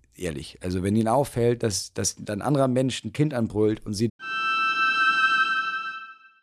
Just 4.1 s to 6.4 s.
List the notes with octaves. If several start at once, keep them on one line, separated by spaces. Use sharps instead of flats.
E6 G6